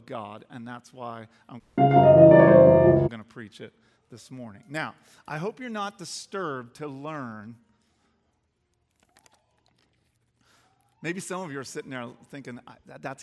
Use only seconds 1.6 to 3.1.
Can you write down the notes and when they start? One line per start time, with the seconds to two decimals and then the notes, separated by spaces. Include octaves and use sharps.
1.78 C#3 F5
1.91 F5
1.96 F#2
2.03 D#5
2.12 E3
2.18 D#5
2.31 F#2 D5
2.39 C#5
2.47 F#2 C5
2.54 C#5
2.66 F#2
2.84 C#2